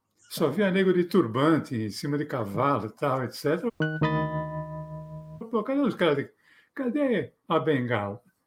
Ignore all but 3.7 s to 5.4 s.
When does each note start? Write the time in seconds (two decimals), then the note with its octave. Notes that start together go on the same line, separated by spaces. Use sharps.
3.80 D#3 F#6
4.01 D2 D#3 D#5 B5 A6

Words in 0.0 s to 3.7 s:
Só via nego de turbante em cima de cavalo, tal, etc.